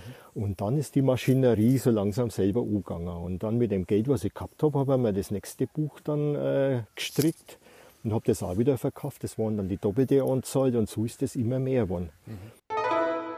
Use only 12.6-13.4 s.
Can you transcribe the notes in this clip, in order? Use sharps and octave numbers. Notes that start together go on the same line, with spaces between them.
A4
D#5
B4
E4